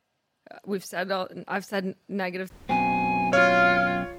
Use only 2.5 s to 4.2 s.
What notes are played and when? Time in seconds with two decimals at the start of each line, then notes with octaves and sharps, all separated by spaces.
2.69 F#2 B2 C4 G#5
3.33 F4 C#5 F6